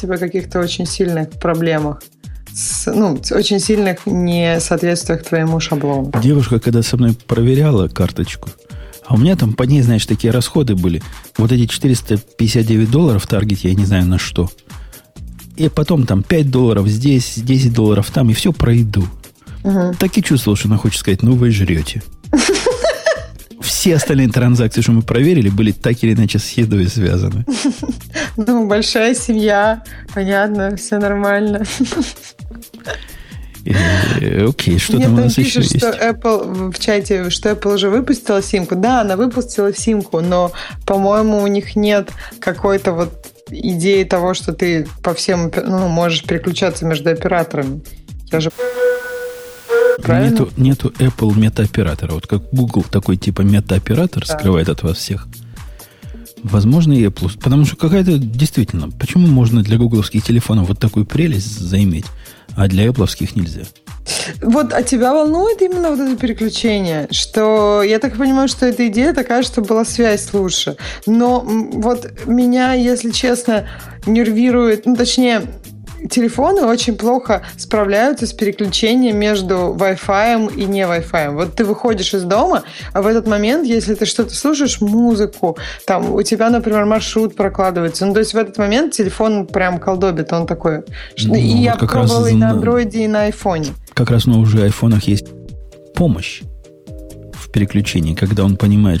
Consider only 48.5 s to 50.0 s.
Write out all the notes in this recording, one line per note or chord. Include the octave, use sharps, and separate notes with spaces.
B4
B4
A#4
B4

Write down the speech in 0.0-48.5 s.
тебе о каких-то очень сильных проблемах с, ну, очень сильных несоответствиях твоему шаблону. Девушка, когда со мной проверяла карточку, а у меня там по ней, знаешь, такие расходы были. Вот эти 459 долларов в таргете, я не знаю на что. И потом там 5 долларов здесь, 10 долларов там, и все про еду. Угу. Так и чувствовал, что она хочет сказать, ну вы жрете. Все остальные транзакции, что мы проверили, были так или иначе с едой связаны. Ну, большая семья, понятно, все нормально. Э, окей, что там у нас еще есть? что Apple в чате, что Apple уже выпустила симку. Да, она выпустила симку, но, по-моему, у них нет какой-то вот идеи того, что ты по всем ну, можешь переключаться между операторами. Я же